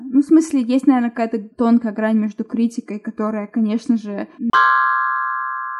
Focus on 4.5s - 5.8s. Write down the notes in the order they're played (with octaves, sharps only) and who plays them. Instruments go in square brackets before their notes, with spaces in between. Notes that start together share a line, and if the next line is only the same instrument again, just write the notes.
[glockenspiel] C6 D6 E6 F6 G6 G#6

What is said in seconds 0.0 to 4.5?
Ну, в смысле, есть, наверное, какая-то тонкая грань между критикой, которая, конечно же,